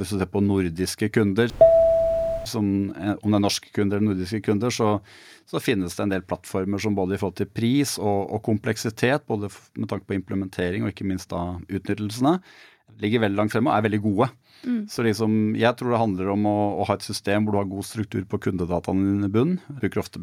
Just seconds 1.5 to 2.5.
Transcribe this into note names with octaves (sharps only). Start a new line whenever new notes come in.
E5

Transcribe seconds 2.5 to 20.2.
som, eh, om det er norske kunder eller nordiske kunder, så, så, finnes det en del plattformer som både i forhold til pris og, og kompleksitet, både med tanke på implementering og ikke minst da utnyttelsene, ligger veldig langt fremme og er veldig gode. Mm. Så liksom, jeg tror det handler om å, å, ha et system hvor du har god struktur på kundedataene dine i bunn. Bruker ofte